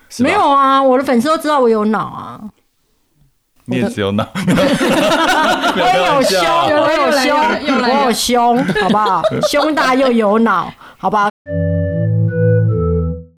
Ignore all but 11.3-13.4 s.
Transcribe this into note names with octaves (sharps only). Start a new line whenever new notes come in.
F#2 E3 D5
A2 E3
A2 E3 B4
E2 E3 A4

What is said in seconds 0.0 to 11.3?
没有啊，我的粉丝都知道我有脑啊，你也只有脑， 我有胸，我有胸，我有胸，好不好？胸大又有脑，好不好？